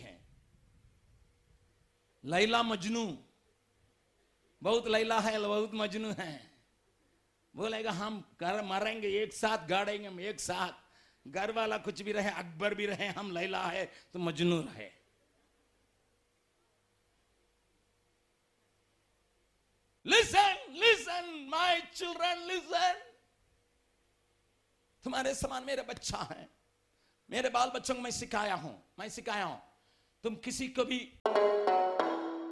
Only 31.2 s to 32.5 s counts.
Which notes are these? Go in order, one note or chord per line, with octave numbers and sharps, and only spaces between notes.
A3
G#3
F#3
E3